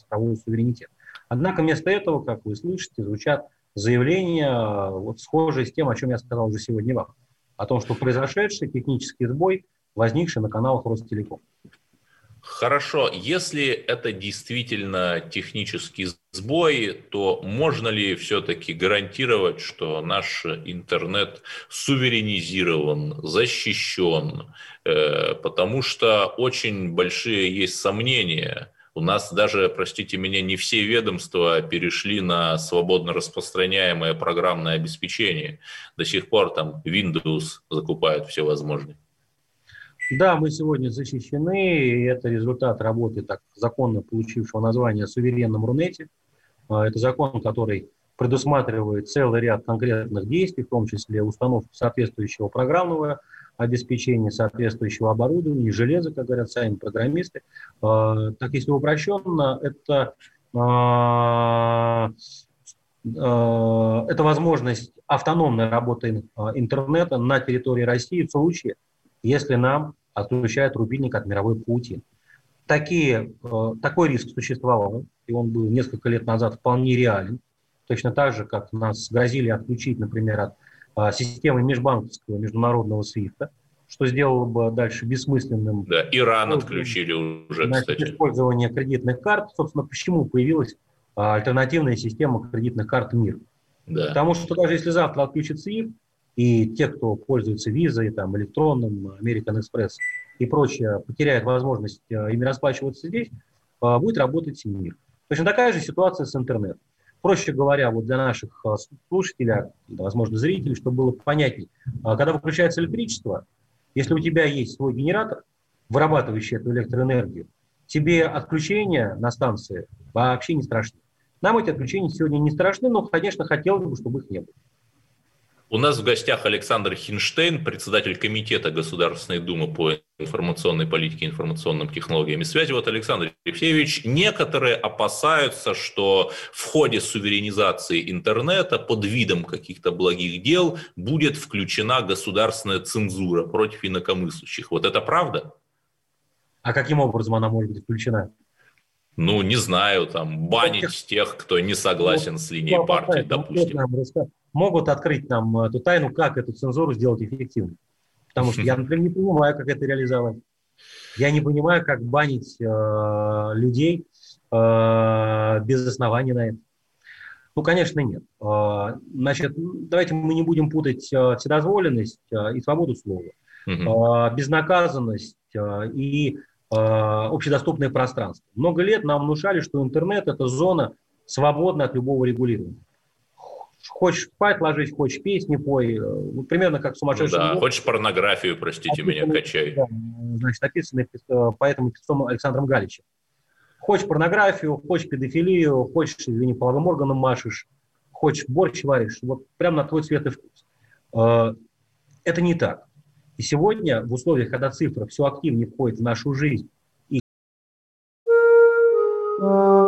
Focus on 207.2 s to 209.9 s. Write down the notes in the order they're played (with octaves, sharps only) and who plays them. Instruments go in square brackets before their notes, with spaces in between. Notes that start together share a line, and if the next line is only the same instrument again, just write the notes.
[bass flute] A#4
G#4
G3